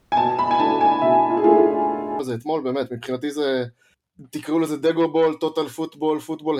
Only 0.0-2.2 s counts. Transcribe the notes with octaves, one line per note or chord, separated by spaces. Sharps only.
G#5
B2 A5
B5
G#5
A3 D4 A5
G#5
B2 E5
F4
G#4
A3 D4 F4
F4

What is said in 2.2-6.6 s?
הזה אתמול באמת מבחינתי זה, תקראו לזה דגו בול, טוטל פוטבול, פוטבול